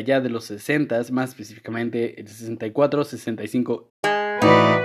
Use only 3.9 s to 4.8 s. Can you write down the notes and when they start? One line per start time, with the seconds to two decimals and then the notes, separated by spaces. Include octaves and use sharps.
4.04 G#3
4.42 A2 E3 D#4 F#4 B4 D5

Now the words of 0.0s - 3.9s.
allá de los 60, más específicamente el 64, 65